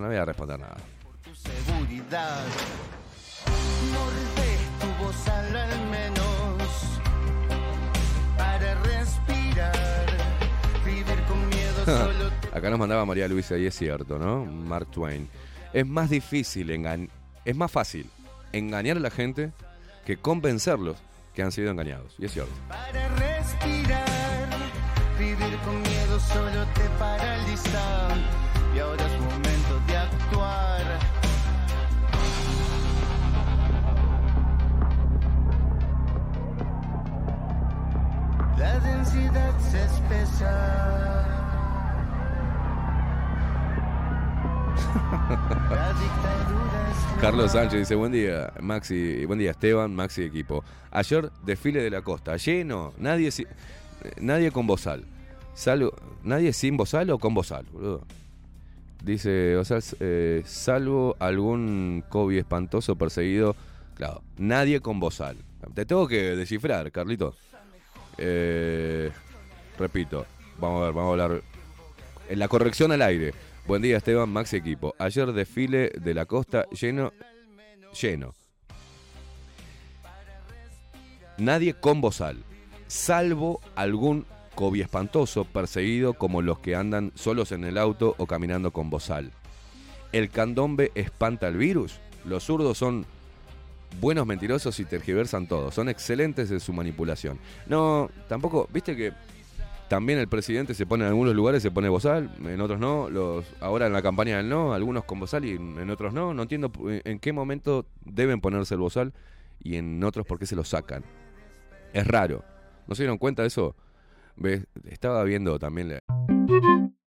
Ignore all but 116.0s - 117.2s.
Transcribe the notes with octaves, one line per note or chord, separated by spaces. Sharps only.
B2
G3 C4
B2 F#4
F4
G3 C4